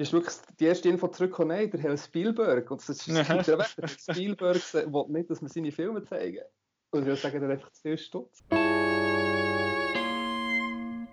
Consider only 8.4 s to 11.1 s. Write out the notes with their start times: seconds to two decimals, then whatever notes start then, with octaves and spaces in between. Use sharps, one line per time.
8.52 G2 G3 E4 F4 G#4 C#5 A5
9.95 A#3 C#5 C6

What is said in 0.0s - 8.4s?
ist wirklich die erste Info zurückgekommen, nein, der Herr Spielberg, und das ist der Weg, Spielberg will nicht, dass wir seine Filme zeigen. Und ich würde sagen, er einfach zu viel Stutz.